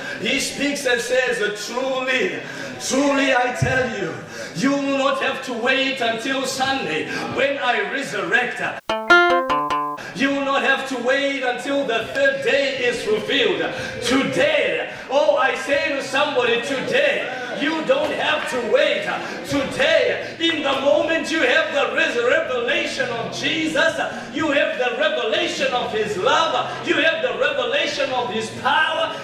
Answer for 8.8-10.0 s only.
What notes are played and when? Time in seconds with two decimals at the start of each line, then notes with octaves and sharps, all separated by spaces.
8.89 A3
9.10 F4
9.30 C4
9.50 D3
9.70 D3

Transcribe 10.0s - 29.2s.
You will not have to wait until the third day is fulfilled. Today, oh, I say to somebody today, you don't have to wait. Today, in the moment you have the revelation of Jesus, you have the revelation of His love, you have the revelation of His power.